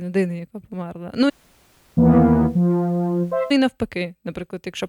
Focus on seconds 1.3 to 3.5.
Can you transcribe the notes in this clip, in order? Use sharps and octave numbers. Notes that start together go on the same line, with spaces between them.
D#2 E3 A#3 B3
F3
C5 E5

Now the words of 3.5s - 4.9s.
і навпаки, наприклад, якщо